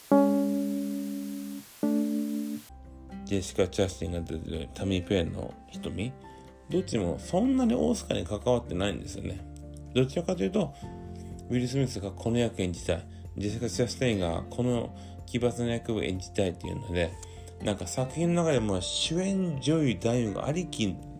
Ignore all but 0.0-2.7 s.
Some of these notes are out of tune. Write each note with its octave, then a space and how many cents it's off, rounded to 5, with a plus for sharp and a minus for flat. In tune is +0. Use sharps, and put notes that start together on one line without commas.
G#3 -20 C#4 +20
A3 +0 D4 -15